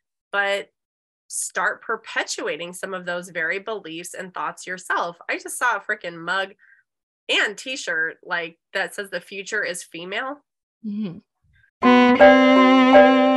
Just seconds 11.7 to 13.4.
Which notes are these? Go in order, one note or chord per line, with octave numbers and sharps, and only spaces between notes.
B3 F#4
C4 B4 D5 G5
F#4
B4 D5 G5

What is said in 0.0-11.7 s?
but start perpetuating some of those very beliefs and thoughts yourself. I just saw a freaking mug and t-shirt like that says the future is female. Mm-hmm.